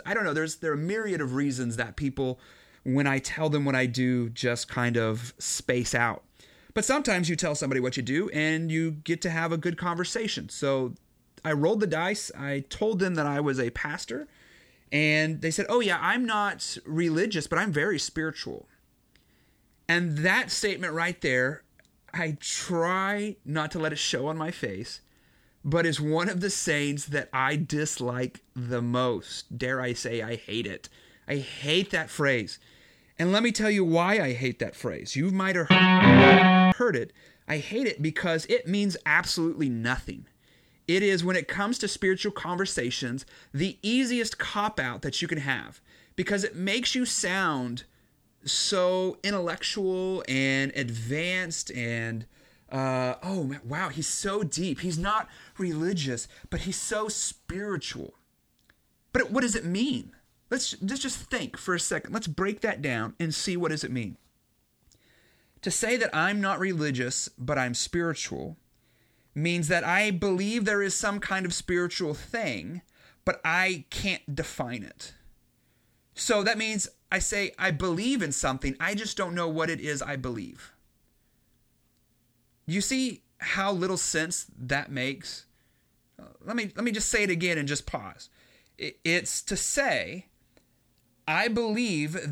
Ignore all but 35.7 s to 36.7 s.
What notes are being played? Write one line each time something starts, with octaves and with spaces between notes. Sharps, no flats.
F#3
G2 C3
G4 C#5
F#3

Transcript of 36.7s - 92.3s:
heard it, I hate it because it means absolutely nothing. It is, when it comes to spiritual conversations, the easiest cop out that you can have because it makes you sound so intellectual and advanced and uh, oh wow he's so deep. He's not religious but he's so spiritual. But what does it mean? Let's, let's just think for a second. Let's break that down and see what does it mean to say that I'm not religious, but I'm spiritual, means that I believe there is some kind of spiritual thing, but I can't define it. So that means I say I believe in something, I just don't know what it is I believe. You see how little sense that makes? Let me let me just say it again and just pause. It's to say, I believe